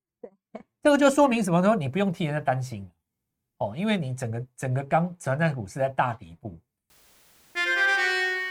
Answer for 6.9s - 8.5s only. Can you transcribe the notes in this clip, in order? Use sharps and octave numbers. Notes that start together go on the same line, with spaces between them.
F4
C5
G4
G4
F#4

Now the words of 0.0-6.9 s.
对，这个就说明什么？说你不用替人家担心哦，因为你整个整个钢船在股是在大底部，